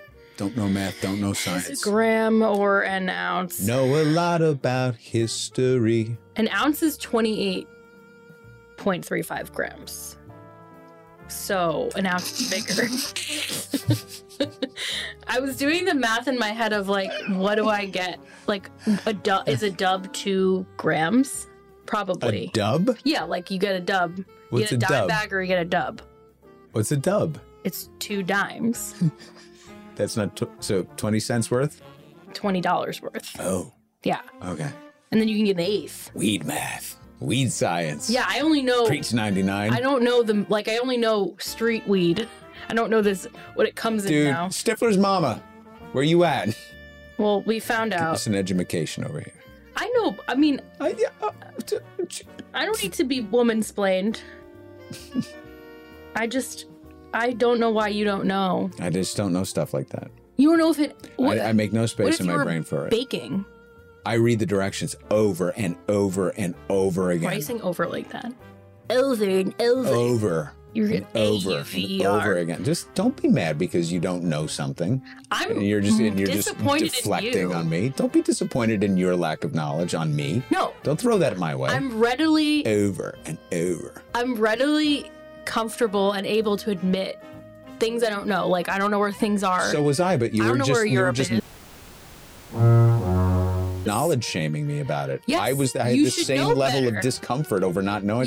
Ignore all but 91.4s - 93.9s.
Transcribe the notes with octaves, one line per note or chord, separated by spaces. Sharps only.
A#2
F#2